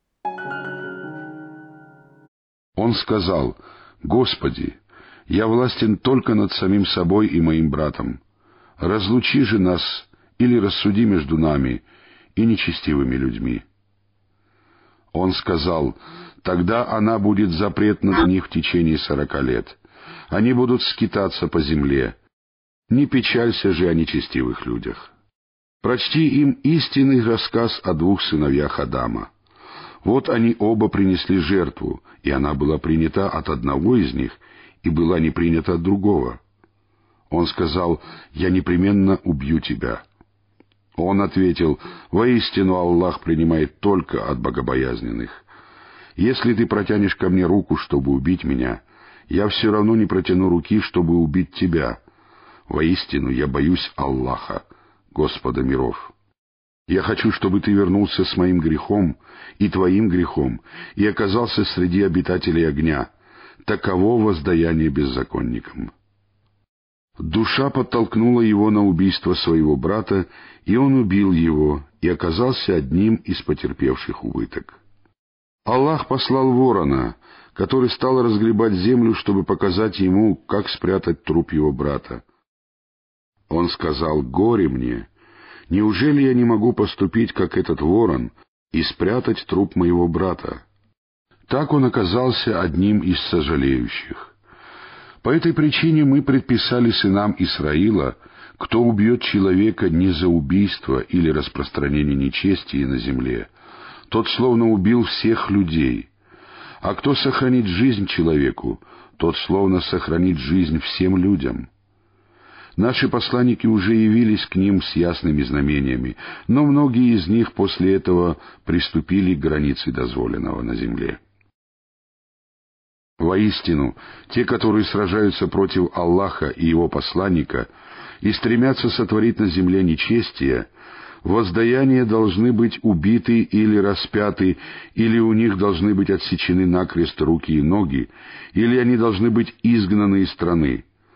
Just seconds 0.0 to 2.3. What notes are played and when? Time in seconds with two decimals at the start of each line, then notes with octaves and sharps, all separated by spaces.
0.25 F#3 G#5
0.38 F#6
0.45 C#3
0.51 F6
0.64 F#3 F#6
0.84 C#3
1.03 D#3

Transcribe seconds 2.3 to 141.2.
Он сказал, «Господи, я властен только над самим собой и моим братом. Разлучи же нас или рассуди между нами и нечестивыми людьми». Он сказал, «Тогда она будет запрет над них в течение сорока лет, они будут скитаться по земле. Не печалься же о нечестивых людях. Прочти им истинный рассказ о двух сыновьях Адама. Вот они оба принесли жертву, и она была принята от одного из них и была не принята от другого. Он сказал, «Я непременно убью тебя». Он ответил, «Воистину Аллах принимает только от богобоязненных. Если ты протянешь ко мне руку, чтобы убить меня, я все равно не протяну руки, чтобы убить тебя. Воистину я боюсь Аллаха, Господа миров. Я хочу, чтобы ты вернулся с моим грехом и твоим грехом и оказался среди обитателей огня. Таково воздаяние беззаконникам». Душа подтолкнула его на убийство своего брата, и он убил его и оказался одним из потерпевших убыток. Аллах послал ворона, который стал разгребать землю, чтобы показать ему, как спрятать труп его брата. Он сказал, «Горе мне! Неужели я не могу поступить, как этот ворон, и спрятать труп моего брата?» Так он оказался одним из сожалеющих. По этой причине мы предписали сынам Исраила, кто убьет человека не за убийство или распространение нечестия на земле, тот словно убил всех людей. А кто сохранит жизнь человеку, тот словно сохранит жизнь всем людям. Наши посланники уже явились к ним с ясными знамениями, но многие из них после этого приступили к границе дозволенного на земле. Воистину, те, которые сражаются против Аллаха и Его посланника и стремятся сотворить на земле нечестие, воздаяния должны быть убиты или распяты, или у них должны быть отсечены накрест руки и ноги, или они должны быть изгнаны из страны.